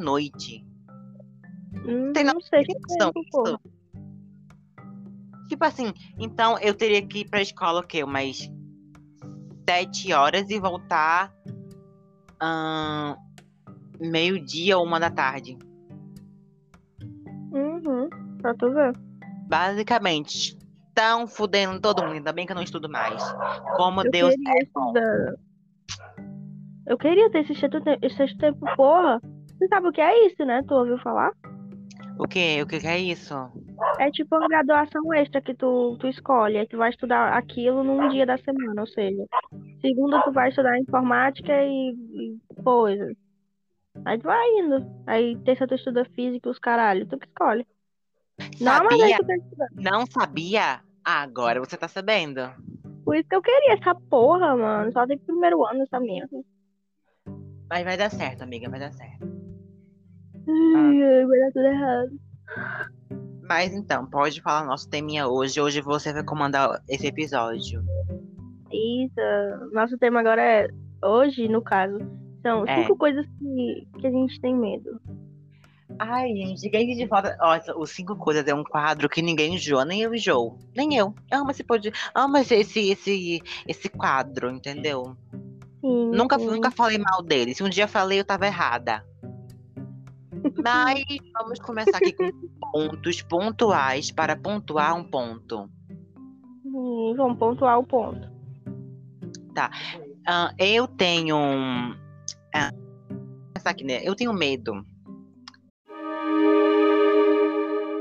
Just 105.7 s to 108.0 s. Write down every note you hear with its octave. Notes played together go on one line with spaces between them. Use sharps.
D#4 G#4 D5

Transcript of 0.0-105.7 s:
noite. Hum, Tem não sei noção disso? Tipo assim, então eu teria que ir pra escola o quê? Umas 7 horas e voltar ahn, meio-dia ou uma da tarde. Uhum, pra tu ver. Basicamente, estão fudendo todo mundo. Ainda bem que eu não estudo mais. Como Eu Deus queria estudar. Eu queria ter esse sexto, te- sexto tempo, porra. Você sabe o que é isso, né? Tu ouviu falar? O quê? O que que é isso? É tipo uma graduação extra que tu, tu escolhe. Aí tu vai estudar aquilo num dia da semana, ou seja, segunda tu vai estudar informática e, e coisas. Aí tu vai indo. Aí terça tu estuda física e os caralho. Tu que escolhe. Não, mas aí Sabia? tu estudar. Não sabia? Agora você tá sabendo. Por isso que eu queria essa porra, mano. Só tem primeiro ano essa merda. Mas vai dar certo, amiga, vai dar certo. Ai, ai, vai dar tudo errado. Mas então, pode falar nosso teminha hoje. Hoje você vai comandar esse episódio. Isso. Nosso tema agora é. Hoje, no caso, são É. cinco coisas que, que a gente tem medo. Ai, gente, ninguém de volta. Nossa, os cinco coisas é um quadro que ninguém enjoa, nem eu enjoo. Nem eu. Amo esse pod... Amo esse, esse, esse, esse quadro, entendeu? Sim, Nunca, sim. nunca falei mal dele. Se um dia falei, eu tava errada. Mas vamos começar aqui com pontos pontuais para pontuar um ponto. Sim, vamos pontuar o ponto. Ah, eu tenho. começar aqui, né? Eu tenho medo.